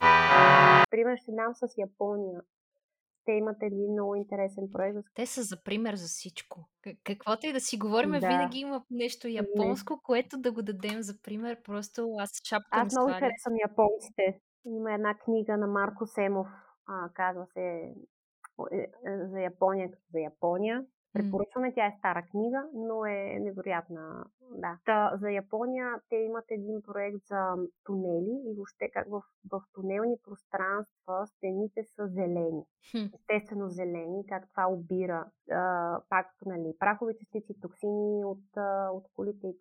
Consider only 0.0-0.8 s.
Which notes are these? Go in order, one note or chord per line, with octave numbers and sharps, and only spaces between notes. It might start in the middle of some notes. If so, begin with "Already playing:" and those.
Already playing: E2 G4 B4
D2 C#3 F#3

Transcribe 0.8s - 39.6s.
Пример ще дам с Япония те имат един много интересен проект. Те са за пример за всичко. Каквото и да си говорим, да. винаги има нещо японско, Не. което да го дадем за пример. Просто аз шапкам Аз много харесвам японците. Има една книга на Марко Семов, а, казва се е, е, за Япония като за Япония. Препоръчваме, тя е стара книга, но е невероятна. Да. Та, за Япония те имат един проект за тунели и въобще как в, в тунелни пространства стените са зелени. Естествено зелени, как това обира а, пак нали, прахови частици, токсини от, а, от колите.